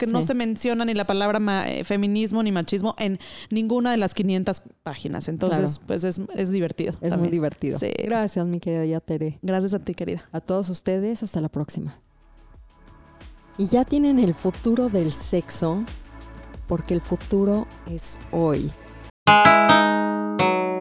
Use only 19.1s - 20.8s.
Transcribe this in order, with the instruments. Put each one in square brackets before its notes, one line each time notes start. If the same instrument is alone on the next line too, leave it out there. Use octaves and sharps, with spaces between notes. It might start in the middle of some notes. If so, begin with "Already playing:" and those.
[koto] G#3
E4
D#4
F#3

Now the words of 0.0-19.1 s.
que no se menciona ni la palabra eh, feminismo ni machismo en ninguna de las 500 páginas. Entonces, Claro. pues es, es divertido. Es muy también. divertido. Sí. Gracias, mi querida Yatere. Gracias a ti, querida. A todos ustedes, hasta la próxima. Y ya tienen el futuro del sexo, porque el futuro es hoy.